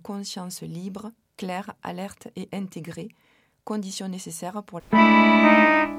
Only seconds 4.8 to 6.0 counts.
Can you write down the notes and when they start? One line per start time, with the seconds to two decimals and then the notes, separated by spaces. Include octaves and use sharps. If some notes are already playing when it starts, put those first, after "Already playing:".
4.93 G#3 A3 D4 E4 B5
5.42 D#4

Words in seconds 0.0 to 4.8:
conscience libre, claire, alerte et intégrée, condition nécessaire pour